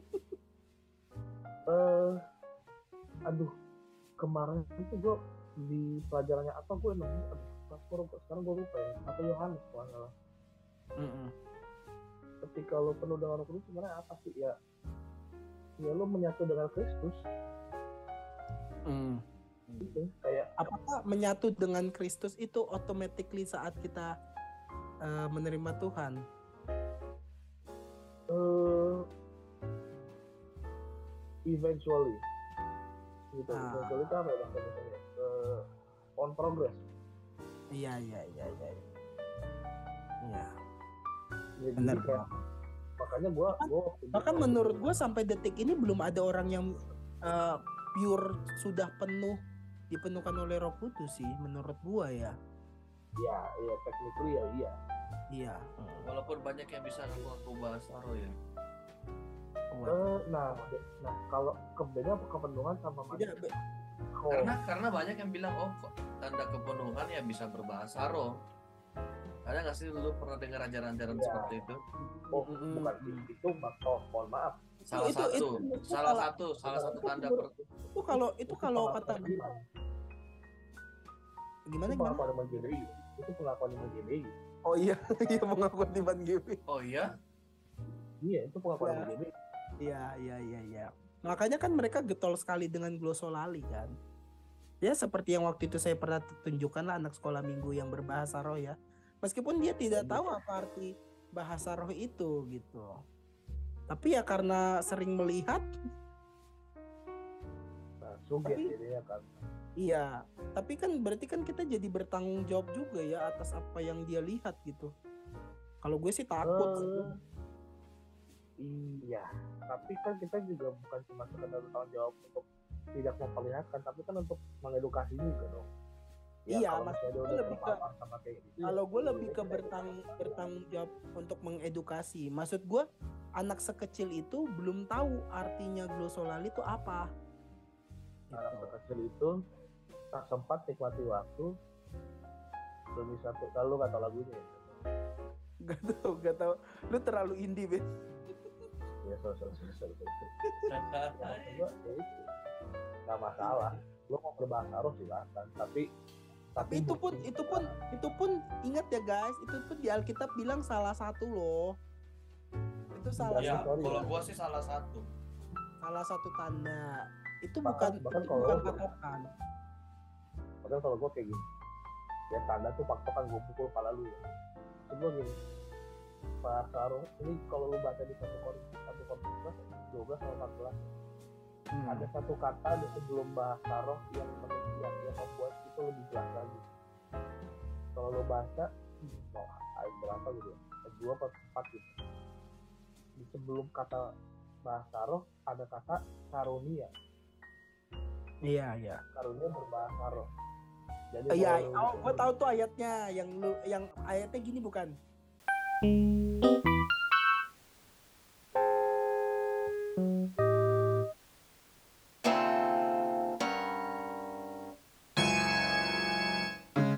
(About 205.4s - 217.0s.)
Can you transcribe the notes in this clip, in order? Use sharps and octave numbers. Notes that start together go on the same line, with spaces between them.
G5
C#2 G#3
B3 C4 G4 D#5
E2 E3 B5 D6
F6
C#6 E6 F#6 G6
G#4 C5 G5 A5
F#3
A2 G4 D#5
D#2 C#3 C4 F4 A4 E5
G2 C#4 A#4 F#5
F#1 C#2 F#2 G#5 C#7 E7
C#3 G#3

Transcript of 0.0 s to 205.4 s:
eh aduh kemarin itu gue di pelajarannya apa gue nemu aduh, sekarang, sekarang gue lupa ya atau Yohanes kalau Mm-mm. ketika lo penuh dengan Roh Kudus sebenarnya apa sih ya ya lo menyatu dengan Kristus Hmm. gitu kayak Apakah menyatu dengan Kristus itu automatically saat kita eh, menerima Tuhan? eh eventually gitu Ah. eventually itu apa ya Indonesianya? Eh, on progress Iya, iya, iya, iya. Iya. Jadi Benar. kayak, makanya gue gue Bahkan menurut gue sampai detik ini belum ada orang yang eh, pure sudah penuh dipenuhkan oleh Roh Kudus sih menurut gua ya. ya ya technically ya iya Iya. Walaupun banyak yang bisa ngaku bahasa roh ya. Eh, nah, nah kalau kebeda kepenuhan sama Tidak, mati. be- Oh, Karena karena banyak yang bilang oh kok tanda kepenuhan ya bisa berbahasa roh. Ada nggak sih dulu pernah dengar ajaran-ajaran Iya. seperti itu? oh Mm-mm. bukan itu oh, mohon maaf. Salah itu- satu, itu- itu salah kalau- satu, salah satu tanda per, itu kalau itu kalau kata gimana itu gimana? pengakuan iman GBI. Itu pengakuan iman GBI. Oh iya, iya pengakuan Iman Gibi. Oh iya? Iya, itu pengakuan iman GBI. Iya, iya, iya, iya. Makanya kan mereka getol sekali dengan glosolali kan. Ya seperti yang waktu itu saya pernah tunjukkan lah anak sekolah minggu yang berbahasa roh ya. Meskipun dia tidak tahu apa arti bahasa roh itu gitu. Tapi ya karena sering melihat, Nah, Tapi- jadinya kan. iya. Tapi kan berarti kan kita jadi bertanggung jawab juga ya atas apa yang dia lihat gitu. Kalau gue sih takut. Eh, iya, tapi kan kita juga bukan cuma sekedar tanggung jawab untuk tidak memperlihatkan, tapi kan untuk mengedukasi juga dong. Ya, Iya, misalnya dia gue lebih ke- gitu. Kalau gue lebih ke bertanggung jawab untuk mengedukasi. Maksud gue anak sekecil itu belum tahu artinya glosolali itu apa. anak Gitu. kecil itu tak sempat nikmati waktu demi satu kalau nggak tahu lagunya ya. Gak tau, gak tau. Lu terlalu indie, Ben. ya so so so so, ya ya itu nggak masalah lu mau berbahasa roh silakan tapi Tapi itu pun, itu pun, itu pun ingat ya guys, itu pun di Alkitab bilang salah satu loh. Itu salah Ya, satu, kalau gua sih salah satu. salah satu tanda. Itu Bahkan- bukan, bahkan itu bukan patokan. Padahal kalau gue kayak gini, ya tanda tuh patokan gue pukul kepala lu ya. Sebelum gini, bahasa roh ini kalau lu baca di satu Korintus satu Korintus 12 sama 14 Hmm. ada satu kata di sebelum bahasa roh yang yang, yang membuat itu lebih jelas lagi. Kalau lu baca mau ayat berapa gitu ya, dua atau empat gitu. Di sebelum kata bahasa roh ada kata karunia. Iya, iya. karunia berbahasa roh. Jadi Iya, oh, gue tahu tuh ayatnya yang lu yang ayatnya gini bukan?